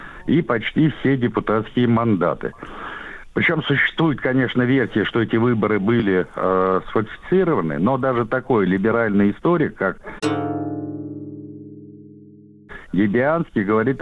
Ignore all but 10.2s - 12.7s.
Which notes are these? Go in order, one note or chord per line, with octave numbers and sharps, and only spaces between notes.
G#2 D3 F4 F#5